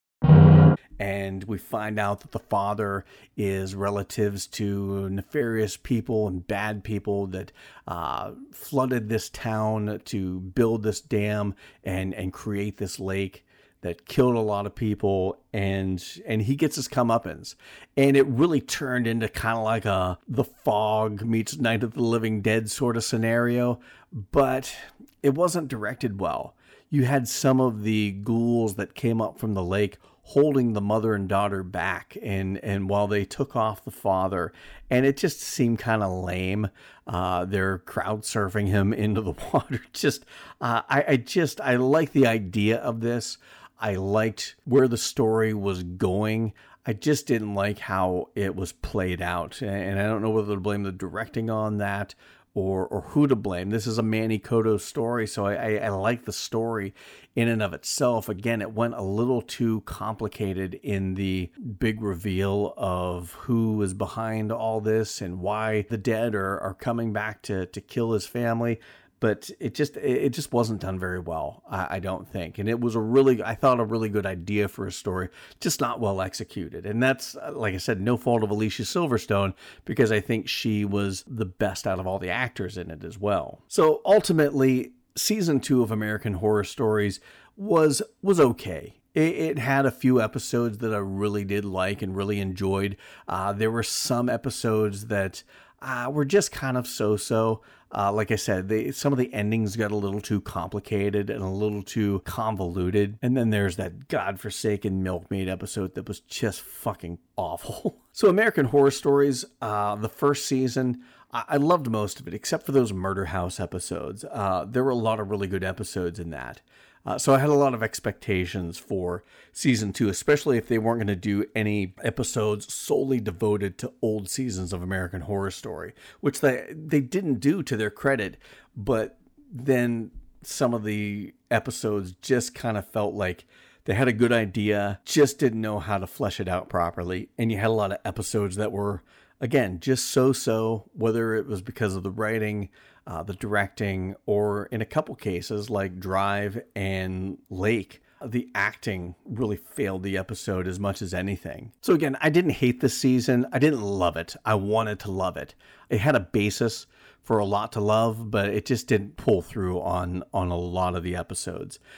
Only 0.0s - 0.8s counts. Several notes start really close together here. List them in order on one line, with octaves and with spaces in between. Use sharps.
D#3 F#2 E3